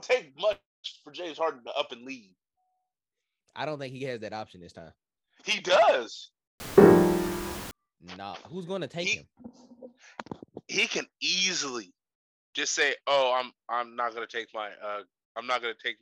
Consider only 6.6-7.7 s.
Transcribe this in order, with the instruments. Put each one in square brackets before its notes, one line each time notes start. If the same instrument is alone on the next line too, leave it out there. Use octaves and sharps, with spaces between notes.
[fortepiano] F3 G3 A3 A#3 D#4 F#4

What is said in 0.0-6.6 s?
take much for James Harden to up and leave. I don't think he has that option this time. He does.